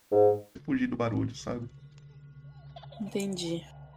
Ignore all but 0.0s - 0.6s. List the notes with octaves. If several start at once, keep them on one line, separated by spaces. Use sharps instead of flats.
G#2